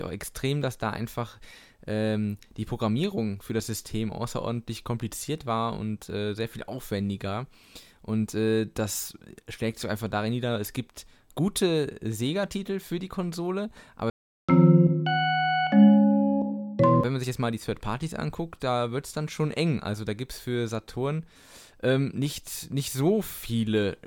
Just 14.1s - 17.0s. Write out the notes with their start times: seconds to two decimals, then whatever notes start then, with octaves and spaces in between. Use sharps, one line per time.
14.49 D#3 F3 C4 E6
15.06 F#5 F#6
15.72 G#3 C#4
16.79 B2 E3 C#5 C6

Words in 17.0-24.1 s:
wenn man sich jetzt mal die Third Parties anguckt, da wird es dann schon eng. Also da gibt es für Saturn ähm, nicht, nicht so viele